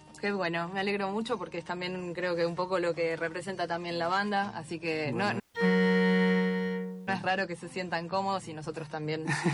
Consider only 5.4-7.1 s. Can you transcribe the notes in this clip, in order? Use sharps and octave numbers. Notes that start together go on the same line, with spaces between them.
F#3 A#4